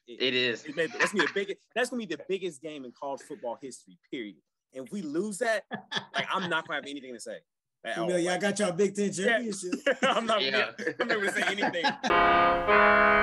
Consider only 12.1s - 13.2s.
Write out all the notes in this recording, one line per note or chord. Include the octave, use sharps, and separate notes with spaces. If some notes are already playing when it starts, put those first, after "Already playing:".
Already playing: E2 C#3 F3 G#3
C#3 E3 G#3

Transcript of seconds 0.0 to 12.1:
It- it is. it may- that's gonna be the biggest. That's gonna be the biggest game in college football history. Period. And if we lose that, like I'm not gonna have anything to say. Oh, Yo, y'all got y'all Big Ten championship. I'm not. Yeah. I'm not gonna say anything.